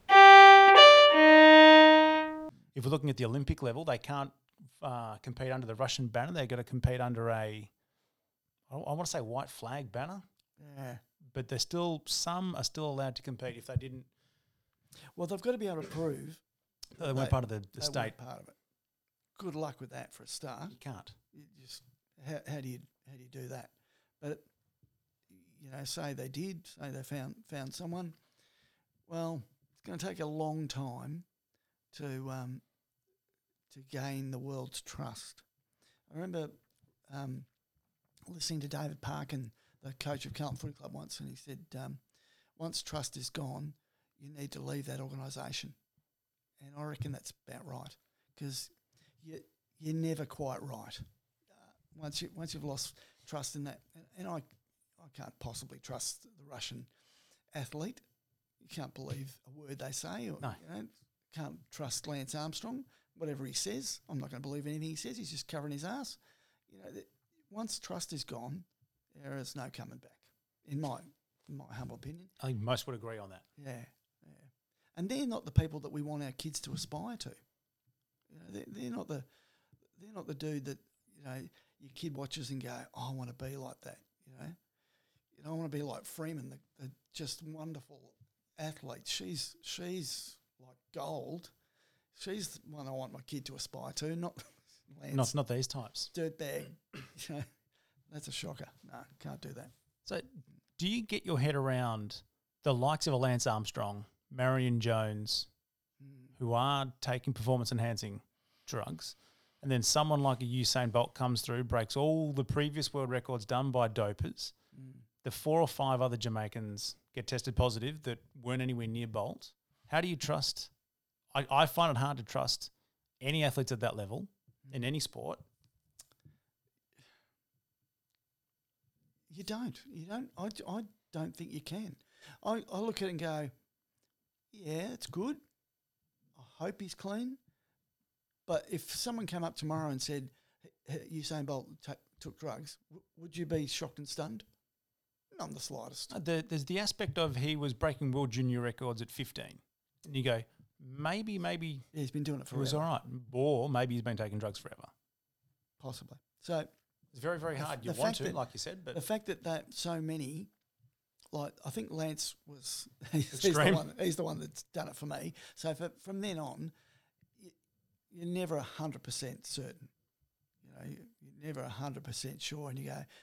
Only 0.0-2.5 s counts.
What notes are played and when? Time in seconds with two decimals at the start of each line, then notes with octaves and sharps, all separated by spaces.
0.11 G4
0.77 D5
1.14 D#4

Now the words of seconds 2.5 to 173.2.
if we're looking at the Olympic level, they can't uh, compete under the Russian banner. They've got to compete under a I, I want to say white flag banner, Yeah. but they're still some are still allowed to compete if they didn't. Well, they've got to be able to prove They weren't part of the, the they state. weren't part of it. Good luck with that for a start. You can't. You just how, how do you how do you do that? But you know, say they did, say they found found someone. Well, it's going to take a long time to um, to gain the world's trust. I remember um, listening to David Parkin, the coach of Carlton Footy Club, once, and he said, um, "Once trust is gone, you need to leave that organisation. And I reckon that's about right because you you're never quite right uh, once you once you've lost trust in that. And, and I I can't possibly trust the Russian athlete. You can't believe a word they say. Or, No. You know, can't trust Lance Armstrong. Whatever he says, I'm not going to believe anything he says. He's just covering his ass. You know, once trust is gone, there is no coming back. In my in my humble opinion. I think most would agree on that. Yeah. And they're not the people that we want our kids to aspire to. You know, they're, they're not the they're not the dude that you know your kid watches and go, oh, I want to be like that. You know, you know, I want to be like Freeman, the, the just wonderful athlete. She's she's like gold. She's the one I want my kid to aspire to, not Lance Not not these types. dirtbag. you know, that's a shocker. No, can't do that. So, do you get your head around the likes of a Lance Armstrong, Marion Jones, mm. who are taking performance enhancing drugs, and then someone like a Usain Bolt comes through, breaks all the previous world records done by dopers. Mm. The four or five other Jamaicans get tested positive that weren't anywhere near Bolt. How do you trust? I, I find it hard to trust any athletes at that level mm. in any sport. You don't. You don't. I, I don't think you can. I, I look at it and go, yeah, it's good. I hope he's clean. But if someone came up tomorrow and said, "H- H- Usain Bolt, ta- took drugs, w- would you be shocked and stunned? Not in the slightest. The, there's the aspect of he was breaking world junior records at 15. And you go, maybe, maybe Yeah, he's been doing it for. it was all right. Or maybe he's been taking drugs forever. possibly. So It's very, very The- hard. You the want to, like you said, but the fact that that so many, like I think Lance was, he's, he's the one. He's the one that's done it for me. So for, from then on, you, you're never hundred percent certain. You know, you, you're never hundred percent sure, and you go,